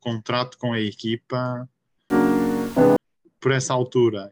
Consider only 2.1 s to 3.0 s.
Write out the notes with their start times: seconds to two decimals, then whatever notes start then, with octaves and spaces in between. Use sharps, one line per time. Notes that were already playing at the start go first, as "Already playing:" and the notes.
Already playing: C#3 F#3 A#3 D4 F#4
2.76 C3 E3 G#3 B3 D4